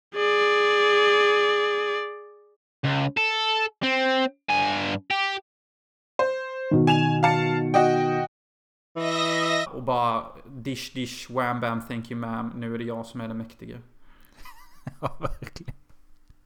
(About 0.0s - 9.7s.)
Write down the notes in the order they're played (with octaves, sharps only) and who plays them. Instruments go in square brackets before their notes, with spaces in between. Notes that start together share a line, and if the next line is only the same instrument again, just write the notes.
[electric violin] G#4 D5
[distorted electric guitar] C#2
A4
C4
G2 G#5
G4
[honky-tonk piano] C5
[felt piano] B2 D#3
[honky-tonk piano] G#5 E7 F7
F5 A5 C#7
F#4 D#5 G5
[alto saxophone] E3 [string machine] D#5 E5 A#6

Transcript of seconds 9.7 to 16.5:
Och bara dish dish wham bam thank you ma'am. Nu är det jag som är den mäktige. Ja, verkligen.